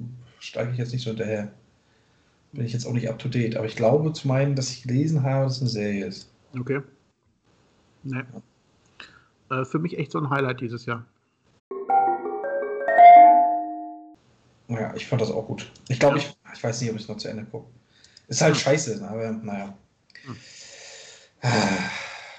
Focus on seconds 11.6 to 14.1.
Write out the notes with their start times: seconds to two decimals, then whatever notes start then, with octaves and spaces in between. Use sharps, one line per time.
11.71 G4
11.89 B4 G5
12.07 F4
12.25 G#4
12.44 C#5
12.62 G#4
12.80 C#5
12.88 E5
12.97 C5 F5
13.16 D#4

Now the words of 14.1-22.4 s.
Ja, ich fand das auch gut. Ich glaube, ja. ich, ich weiß nicht, ob ich es noch zu Ende gucke. Ist halt hm. scheiße, aber naja.